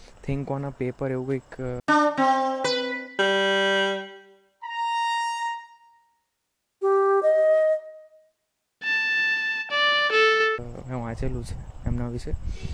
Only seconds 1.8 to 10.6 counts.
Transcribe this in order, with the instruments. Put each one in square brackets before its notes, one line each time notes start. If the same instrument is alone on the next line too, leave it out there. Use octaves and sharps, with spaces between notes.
[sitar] D4
C4
B4
[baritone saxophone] G3
[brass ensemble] A#5
[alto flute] G4
D#5
[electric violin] A5
D5
A4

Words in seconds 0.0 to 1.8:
થિંક ઓન અ પેપર એવું કંઈક